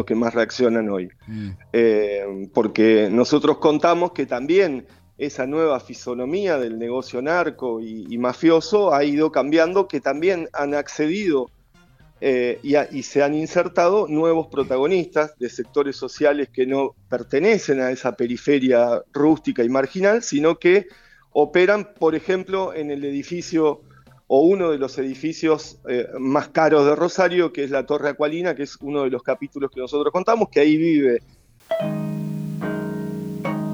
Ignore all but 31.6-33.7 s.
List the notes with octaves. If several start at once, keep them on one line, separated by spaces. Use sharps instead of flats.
E5
F#2 D#3 G#3 D#4 D#5
F#2 D#3 G#3 D#4
F#2 D#3 G#3 D#4 C#5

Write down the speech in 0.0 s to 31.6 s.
los que más reaccionan hoy. Mm. Eh, porque nosotros contamos que también esa nueva fisonomía del negocio narco y mafioso ha ido cambiando, que también han accedido eh, y, se han insertado nuevos protagonistas de sectores sociales que no pertenecen a esa periferia rústica y marginal, sino que operan, por ejemplo, en el edificio o uno de los edificios eh, más caros de Rosario, que es la Torre Acualina, que es uno de los capítulos que nosotros contamos, que ahí vive